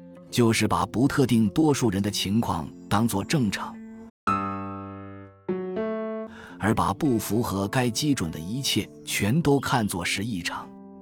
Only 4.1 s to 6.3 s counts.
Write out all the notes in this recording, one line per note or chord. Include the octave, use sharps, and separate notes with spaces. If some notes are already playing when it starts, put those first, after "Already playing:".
G2 D#6 E6
F#3
A3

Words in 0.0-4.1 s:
就是把不特定多数人的情况当作正常。